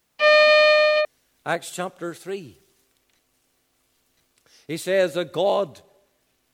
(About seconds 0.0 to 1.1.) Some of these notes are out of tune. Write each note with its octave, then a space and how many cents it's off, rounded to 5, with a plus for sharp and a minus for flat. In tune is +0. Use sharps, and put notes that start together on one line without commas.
D#5 -40